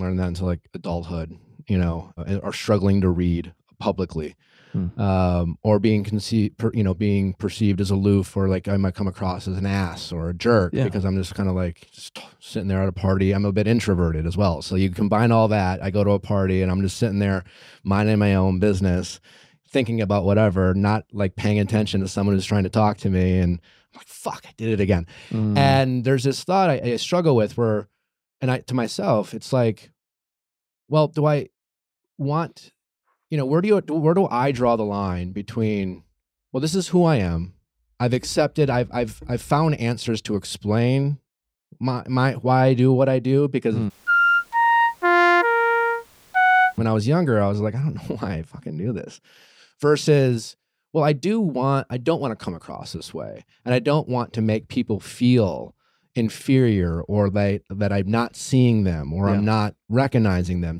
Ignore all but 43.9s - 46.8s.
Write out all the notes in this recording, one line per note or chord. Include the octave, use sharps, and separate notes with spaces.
F6
A#5
F4
A#4
F#5